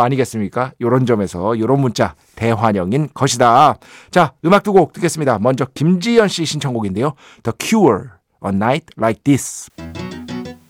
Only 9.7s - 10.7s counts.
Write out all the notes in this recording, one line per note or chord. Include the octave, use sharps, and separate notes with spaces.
E2 E4
B2 F#3 E4
E2 D#4
B2 F#3 C#4
B3